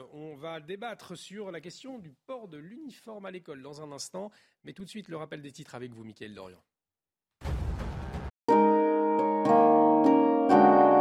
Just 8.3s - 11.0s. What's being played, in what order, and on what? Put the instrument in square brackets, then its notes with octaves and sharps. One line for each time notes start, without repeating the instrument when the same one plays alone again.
[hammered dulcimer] G#3 D#4 A#4
C#5
D#3 A#3
C#4 A#4
D3 G#3 F#4 G5